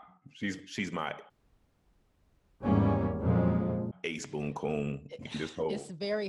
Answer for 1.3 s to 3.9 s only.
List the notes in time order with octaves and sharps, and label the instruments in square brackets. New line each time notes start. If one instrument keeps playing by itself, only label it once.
[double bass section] G#1 E2 G#2 G3 A#3 C#4
F2 A#2 C#3 F3 F#3 G#3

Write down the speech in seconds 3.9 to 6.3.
ace boom coon. This whole It's very